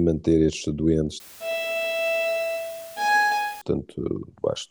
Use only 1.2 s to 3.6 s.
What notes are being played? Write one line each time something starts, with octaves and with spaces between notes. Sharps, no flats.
E5
G#5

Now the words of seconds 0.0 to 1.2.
manter estes doentes